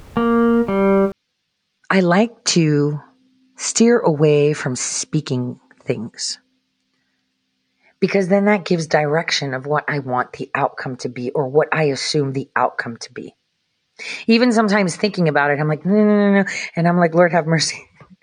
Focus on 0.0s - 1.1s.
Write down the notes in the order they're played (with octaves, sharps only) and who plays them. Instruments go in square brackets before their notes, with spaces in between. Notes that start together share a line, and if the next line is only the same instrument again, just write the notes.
[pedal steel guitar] A#3
G3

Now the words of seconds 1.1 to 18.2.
I like to steer away from speaking things because then that gives direction of what I want the outcome to be or what I assume the outcome to be. Even sometimes thinking about it, I'm like, no, no, no, no. And I'm like, Lord have mercy.